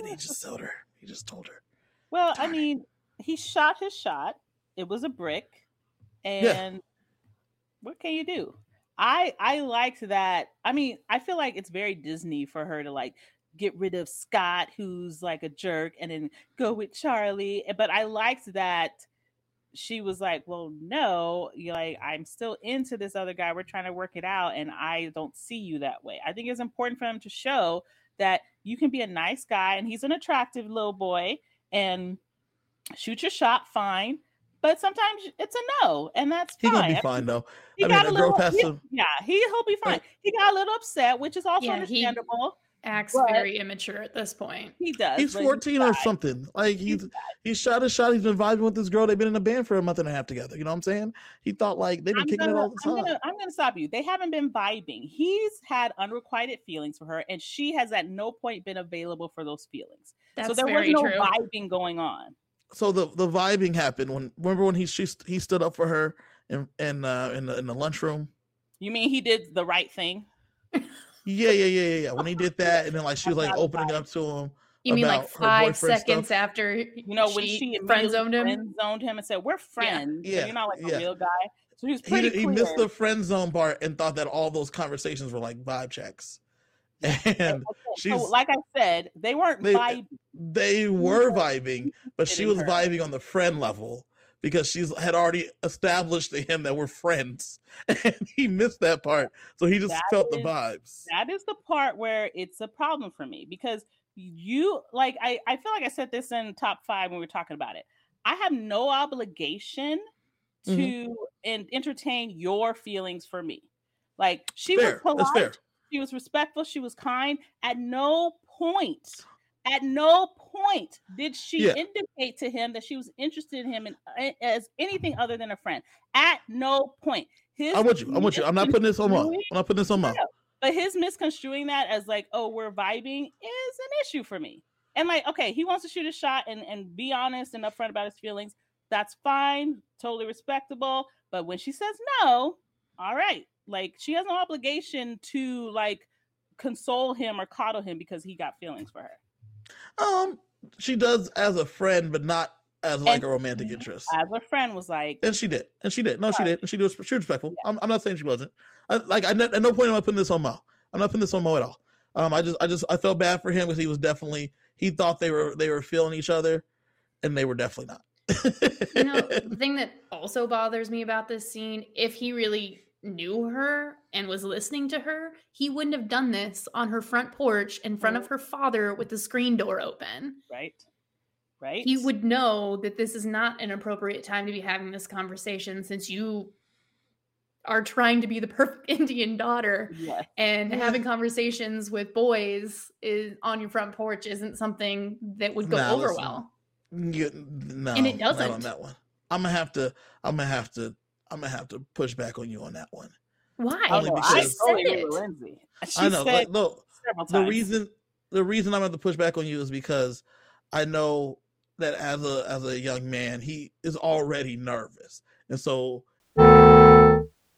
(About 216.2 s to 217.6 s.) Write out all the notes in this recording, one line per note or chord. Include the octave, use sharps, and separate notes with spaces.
D2 D#3 B3 A4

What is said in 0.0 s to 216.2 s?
He just told her. He just told her. Well, I mean, he shot his shot. It was a brick, and what can you do? I I liked that. I mean, I feel like it's very Disney for her to like get rid of Scott, who's like a jerk, and then go with Charlie. But I liked that she was like, "Well, no, you're like I'm still into this other guy. We're trying to work it out, and I don't see you that way." I think it's important for them to show that you can be a nice guy, and he's an attractive little boy, and shoot your shot, fine. But sometimes it's a no, and that's He fine. gonna be fine though. He I got a a little, he- yeah, he he'll be fine. He got a little upset, which is also Yeah, he- understandable. Acts But- very immature at this point. He does. He's but 14 or something. Like he's he shot a shot. He's been vibing with this girl. They've been in a band for a month and a half together. You know what I'm saying? He thought like they've been I'm kicking gonna, it all the I'm time. gonna, I'm gonna stop you. They haven't been vibing. He's had unrequited feelings for her, and she has at no point been available for those feelings. That's so there was no true. vibing going on. so the the vibing happened when remember when he she, he stood up for her in in uh, in the in the lunchroom. You mean he did the right thing? Yeah, yeah, yeah, yeah, yeah. When he did that, and then like she was like opening up to him. You mean like about five seconds stuff. after You know when she friend zoned him? friend zoned him and said, "We're friends." so Yeah, you're not like yeah. a real guy. So he was pretty he clear. missed the friend zone part and thought that all those conversations were like vibe checks. And Okay, so like I said, they weren't They- vibing. they were vibing, but she was her. vibing on the friend level because she's had already established to him that we're friends, and he missed that part, so he just That felt the vibes. that is the part where it's a problem for me because you like I, I feel like I said this in top five when we were talking about it. I have no obligation to Mm-hmm. and entertain your feelings for me. Like she Fair. was polite, she was respectful, she was kind. At no point, at no point did she Yeah. indicate to him that she was interested in him in, uh, as anything other than a friend. At no point. His I'm with you. I'm with you. I'm not putting this on Mo. I'm not putting this on Mo. but his misconstruing that as like, oh, we're vibing is an issue for me. And like, okay, he wants to shoot a shot and, and be honest and upfront about his feelings. That's fine, totally respectable. But when she says no, all right, like she has no obligation to like console him or coddle him because he got feelings for her. Um, she does as a friend, but not as like And- a romantic interest. As a friend was like, And she did, and she did. No, she did, and she was she was respectful. I'm, I'm not saying she wasn't. I, like, I, at no point am I putting this on Mo. I'm not putting this on Mo at all. Um, I just, I just, I felt bad for him because he was definitely he thought they were they were feeling each other, and they were definitely not. You know, the thing that also bothers me about this scene, if he really knew her and was listening to her, he wouldn't have done this on her front porch in front of her father with the screen door open. right, right. He would know that this is not an appropriate time to be having this conversation since you are trying to be the perfect Indian daughter yeah, and Yeah. having conversations with boys is on your front porch isn't something that would go Nah, over listen. well. You- no, And it doesn't. on doesn't. that one. I'm gonna have to. I'm gonna have to. I'm gonna have to push back on you on that one. Why? Only Oh, because- I said totally agree with it. Lindsay. She I know. said Like, no, several the times. reason the reason I'm going to push back on you is because I know that as a as a young man, he is already nervous, and so